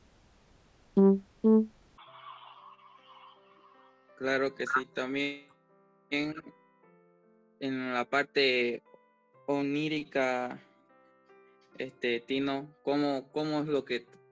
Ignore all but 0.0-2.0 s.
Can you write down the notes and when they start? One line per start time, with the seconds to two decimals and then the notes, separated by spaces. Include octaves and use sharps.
0.97 G3
1.44 A3